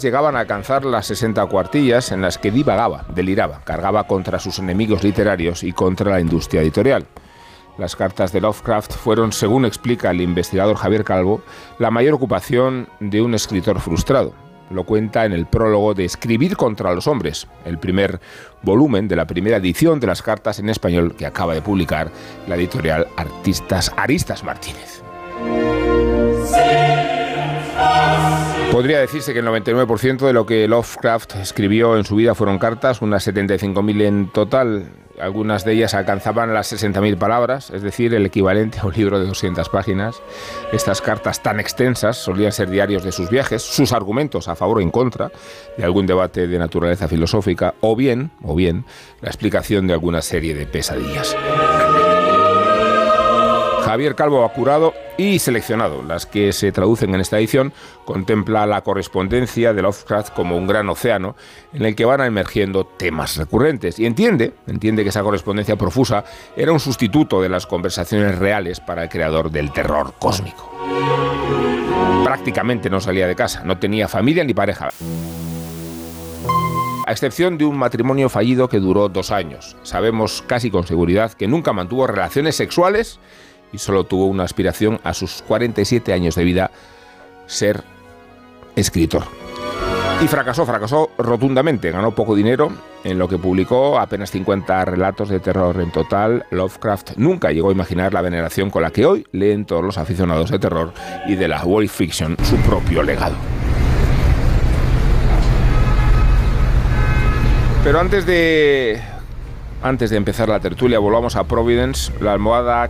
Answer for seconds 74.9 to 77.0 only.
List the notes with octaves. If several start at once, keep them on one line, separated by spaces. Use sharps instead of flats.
E2
B2 C6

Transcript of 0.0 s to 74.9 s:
llegaban a alcanzar las 60 cuartillas en las que divagaba, deliraba, cargaba contra sus enemigos literarios y contra la industria editorial. Las cartas de Lovecraft fueron, según explica el investigador Javier Calvo, la mayor ocupación de un escritor frustrado. Lo cuenta en el prólogo de Escribir contra los hombres, el primer volumen de la primera edición de las cartas en español que acaba de publicar la editorial Artistas Aristas Martínez. Podría decirse que el 99% de lo que Lovecraft escribió en su vida fueron cartas, unas 75.000 en total, algunas de ellas alcanzaban las 60.000 palabras, es decir, el equivalente a un libro de 200 páginas. Estas cartas tan extensas solían ser diarios de sus viajes, sus argumentos a favor o en contra de algún debate de naturaleza filosófica, o bien, o bien, la explicación de alguna serie de pesadillas. Javier Calvo ha curado y seleccionado las que se traducen en esta edición, contempla la correspondencia de Lovecraft como un gran océano en el que van emergiendo temas recurrentes y entiende, entiende que esa correspondencia profusa era un sustituto de las conversaciones reales para el creador del terror cósmico. Prácticamente no salía de casa, no tenía familia ni pareja,